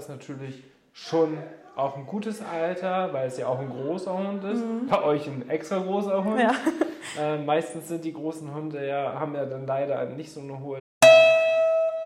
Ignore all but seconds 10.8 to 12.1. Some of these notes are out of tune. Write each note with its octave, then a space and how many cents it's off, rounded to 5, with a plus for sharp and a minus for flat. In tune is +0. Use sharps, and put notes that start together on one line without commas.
E5 -25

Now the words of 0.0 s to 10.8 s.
ist natürlich schon auch ein gutes Alter, weil es ja auch ein großer Hund ist. Mhm. Bei euch ein extra großer Hund. Ja. Äh, meistens sind die großen Hunde ja, haben ja dann leider nicht so eine hohe